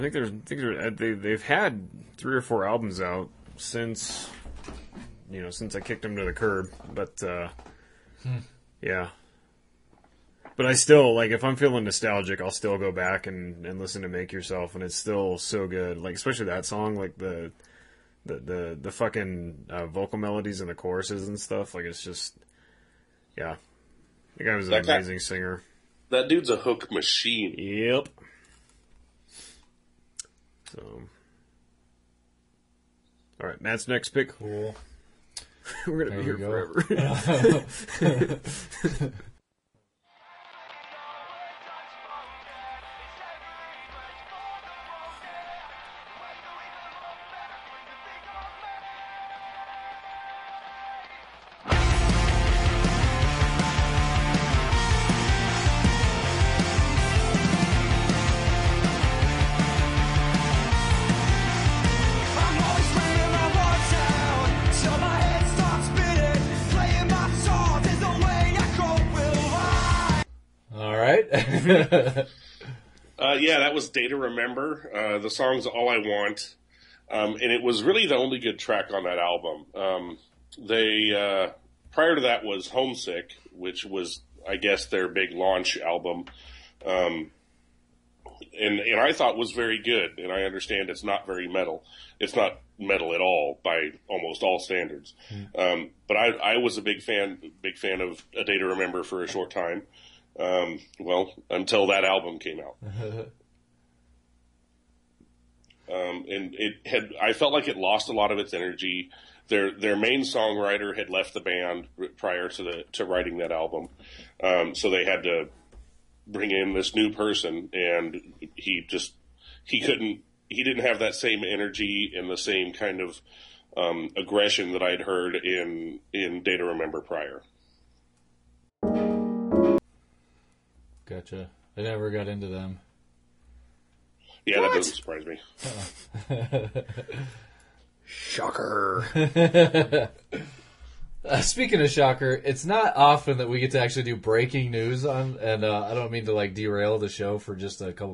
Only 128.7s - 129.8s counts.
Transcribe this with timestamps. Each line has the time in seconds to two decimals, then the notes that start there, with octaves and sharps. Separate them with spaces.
128.83 G3 A#3 D#4 G#4
129.51 F3 G#3 C#4 E4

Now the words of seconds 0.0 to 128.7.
I think there's, I think there, they they've had three or four albums out since, you know, since I kicked them to the curb. But uh, yeah. But I still like if I'm feeling nostalgic, I'll still go back and, and listen to Make Yourself, and it's still so good. Like especially that song, like the the the, the fucking uh, vocal melodies and the choruses and stuff. Like it's just yeah. The guy was an That guy- amazing singer. That dude's a hook machine. Yep. So, all right, Matt's next pick. Cool. We're gonna There be here go. forever. Uh, yeah, that was Day to Remember. Uh, the song's All I Want. Um, and it was really the only good track on that album. Um, they, uh, prior to that was Homesick, which was, I guess, their big launch album. Um, and, and I thought was very good. And I understand it's not very metal. It's not metal at all by almost all standards. Um, but I, I was a big fan, big fan of A Day to Remember for a short time. Um, well, until that album came out. Um, and it had, I felt like it lost a lot of its energy. Their, their main songwriter had left the band prior to the, to writing that album. Um, so they had to bring in this new person and he just, he couldn't, he didn't have that same energy and the same kind of, um, aggression that I'd heard in, in Day to Remember prior.